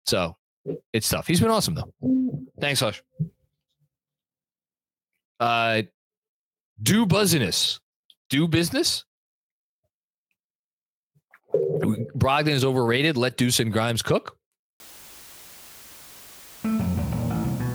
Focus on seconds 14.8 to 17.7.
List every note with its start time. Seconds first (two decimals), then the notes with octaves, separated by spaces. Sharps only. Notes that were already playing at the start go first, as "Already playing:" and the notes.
16.64 A3
16.79 F2
16.97 D#2
17.11 D#1
17.30 A1
17.44 C2
17.60 B2